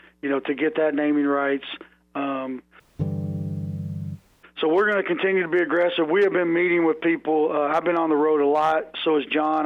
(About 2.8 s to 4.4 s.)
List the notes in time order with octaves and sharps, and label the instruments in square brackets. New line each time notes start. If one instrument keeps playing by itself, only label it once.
[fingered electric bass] G2 D3 E3 G3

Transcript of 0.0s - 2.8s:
you know, to get that naming rights. Um,